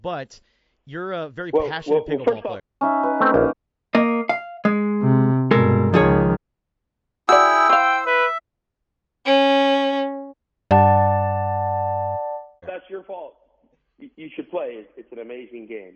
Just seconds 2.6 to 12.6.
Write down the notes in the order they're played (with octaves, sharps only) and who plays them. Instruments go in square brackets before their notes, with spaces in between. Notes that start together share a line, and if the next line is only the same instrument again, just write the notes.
[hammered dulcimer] C#4 D#4 E5
B4
[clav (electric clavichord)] A3 C4 G5
[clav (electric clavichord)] A#1 [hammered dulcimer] D#3 A#3
[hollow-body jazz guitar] A#3 D#5
F5
G#3
[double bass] C3
[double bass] G2 B2 [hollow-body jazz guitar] G#3 A4 A#4
[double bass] C#2 D#3 [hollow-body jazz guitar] F3 G#4 C#5
[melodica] E4 G#4 G5 [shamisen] F#4 D5 [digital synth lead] E6
[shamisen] E3 F5 [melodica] C5 [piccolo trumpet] G5
[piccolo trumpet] B4 [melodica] E5
[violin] C#4
[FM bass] G2 [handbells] D5 F#5 A5